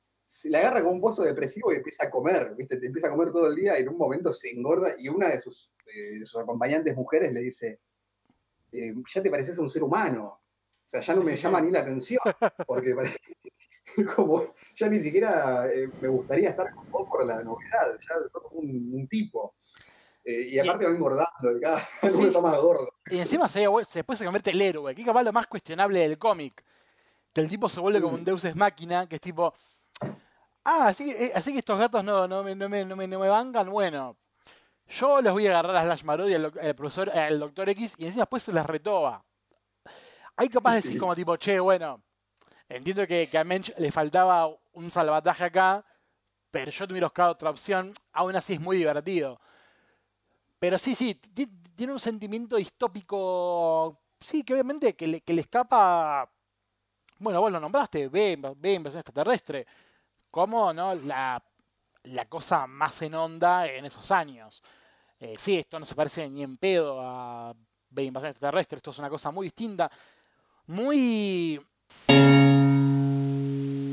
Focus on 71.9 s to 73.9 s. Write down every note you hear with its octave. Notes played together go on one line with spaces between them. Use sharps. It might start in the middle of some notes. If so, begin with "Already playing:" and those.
C#3 A#5 C#6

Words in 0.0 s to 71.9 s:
se la agarra con un pozo depresivo y empieza a comer, ¿viste? Te empieza a comer todo el día y en un momento se engorda y una de sus, acompañantes mujeres le dice, eh, ya te pareces un ser humano, o sea, ya no me llama ni la atención, porque como, ya ni siquiera eh, me gustaría estar con vos por la novedad, ya sos un tipo. Eh, y aparte y, va engordando, cada vez sí. está más gordo. Y encima se, después se convierte el héroe, que es capaz lo más cuestionable del cómic. Que el tipo se vuelve como un Deus es máquina, que es tipo, Ah, así que, eh, así que estos gatos no, no, me, no, me, no, me, no me bancan. Bueno, yo les voy a agarrar a Slash Marodi, al, al profesor, al Doctor X, y encima después se les retoba. Hay capaz de decir como tipo, che, bueno, entiendo que, que a Mensch le faltaba un salvataje acá, pero yo tuviera buscado otra opción, aún así es muy divertido. Pero sí, sí, tiene un sentimiento distópico, sí, que obviamente que le, que le escapa, bueno, vos lo nombraste, ve, ve invasión extraterrestre como ¿no? la, la, cosa más en onda en esos años. Eh, sí, esto no se parece ni en pedo a B Invasión Extraterrestre, esto es una cosa muy distinta, muy...